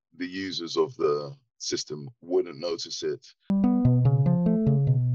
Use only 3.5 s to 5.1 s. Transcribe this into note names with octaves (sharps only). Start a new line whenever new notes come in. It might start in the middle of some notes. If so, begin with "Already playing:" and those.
Already playing: G3
B3
B2
C#3
F3
A3
C#3
B2